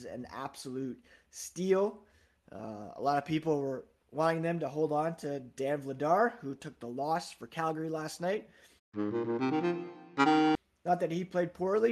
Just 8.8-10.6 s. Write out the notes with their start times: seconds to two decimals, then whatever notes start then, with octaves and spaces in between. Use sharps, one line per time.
8.96 G#2
9.11 A#2
9.25 A#2
9.39 C3
9.51 D#3
9.61 F3
10.18 C#3
10.26 D#3